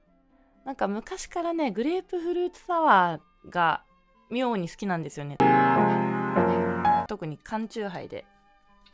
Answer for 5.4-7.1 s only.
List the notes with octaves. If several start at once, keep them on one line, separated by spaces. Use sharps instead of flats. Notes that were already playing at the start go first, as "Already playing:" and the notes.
Already playing: C3 D#3 F#3 A#3 G#4 G#5
C3 F3 G#3
F#2 F3 A#3
G#5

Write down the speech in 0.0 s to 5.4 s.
なんか昔からね、グレープフルーツサワーが妙に好きなんですよね。